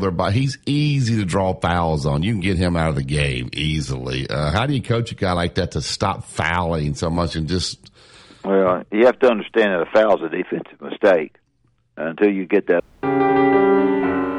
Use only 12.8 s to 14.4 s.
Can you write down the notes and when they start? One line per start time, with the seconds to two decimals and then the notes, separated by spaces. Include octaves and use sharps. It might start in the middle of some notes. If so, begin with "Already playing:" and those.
13.03 C#3 G4
13.20 G4
13.29 C#3
13.36 G4
13.53 G3 G4
13.78 D4
14.03 F#2 F#4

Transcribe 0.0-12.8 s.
their body. He's easy to draw fouls on. You can get him out of the game easily. Uh, how do you coach a guy like that to stop fouling so much and just Well, you have to understand that a foul's a defensive mistake. Until you get that